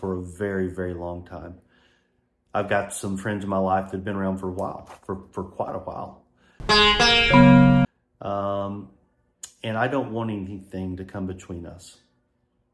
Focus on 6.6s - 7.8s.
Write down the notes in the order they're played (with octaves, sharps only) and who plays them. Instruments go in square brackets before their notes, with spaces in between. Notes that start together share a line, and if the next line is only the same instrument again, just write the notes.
[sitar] G#3
A#3
[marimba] C#3 F#3 B3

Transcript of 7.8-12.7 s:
Um, and I don't want anything to come between us.